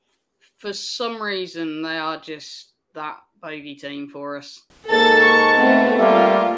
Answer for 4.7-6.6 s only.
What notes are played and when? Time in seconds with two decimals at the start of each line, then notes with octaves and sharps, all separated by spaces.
4.90 G#2 G#3 A#3 A4 A5 A6
5.21 C#6
5.56 A3 B3 C4
5.99 G3 A3 A#3 F4